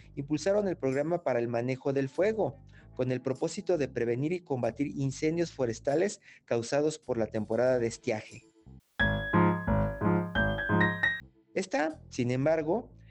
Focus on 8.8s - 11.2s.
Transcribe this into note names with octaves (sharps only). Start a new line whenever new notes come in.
G#1 G#6
G#2 F3
G#1
G#2 F3
G#1 G6
G#6
G#2 F3
A#6
A#6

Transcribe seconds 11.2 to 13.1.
Esta, sin embargo,